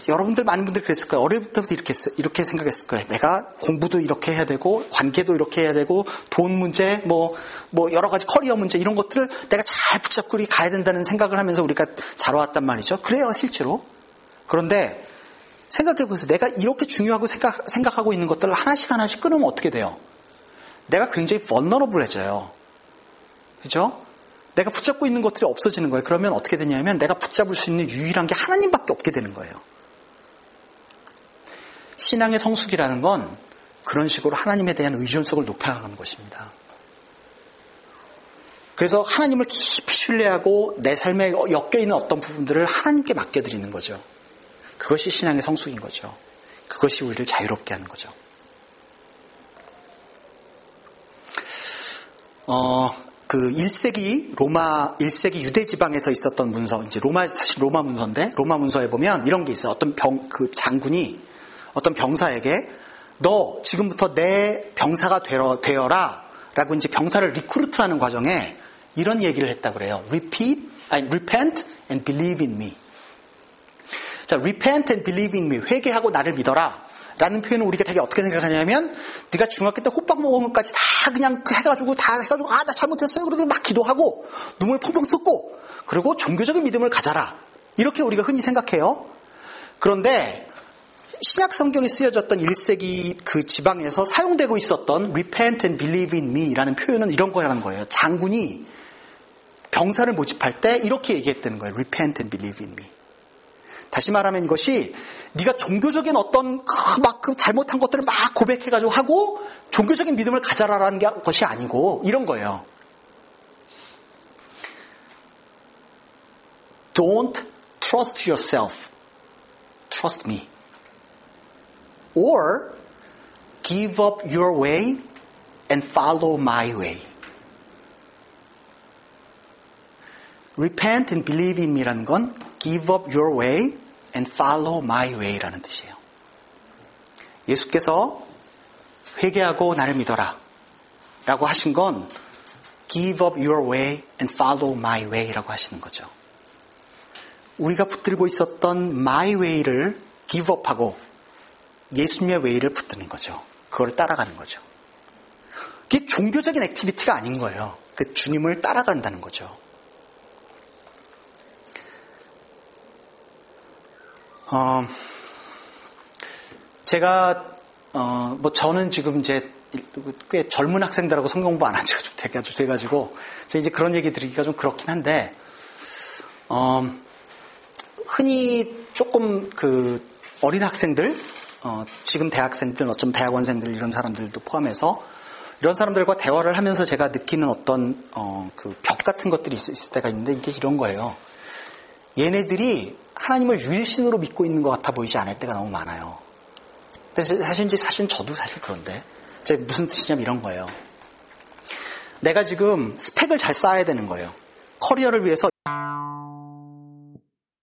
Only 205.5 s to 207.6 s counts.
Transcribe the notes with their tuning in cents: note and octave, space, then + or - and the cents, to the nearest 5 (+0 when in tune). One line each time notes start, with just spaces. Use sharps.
D3 -20 E5 +40